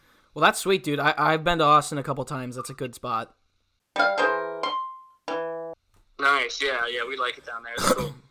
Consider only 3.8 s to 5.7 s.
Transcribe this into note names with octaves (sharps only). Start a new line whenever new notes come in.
G3 F5
E3 G#4 A#4 C5
C6
E3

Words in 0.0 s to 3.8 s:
Well, that's sweet, dude. I, I've been to Austin a couple times. That's a good spot.